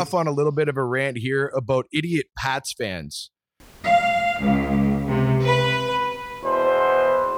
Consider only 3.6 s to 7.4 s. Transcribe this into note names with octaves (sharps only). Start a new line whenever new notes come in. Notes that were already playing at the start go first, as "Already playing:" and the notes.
F5
C#2
C3
B4
E2 B2 C5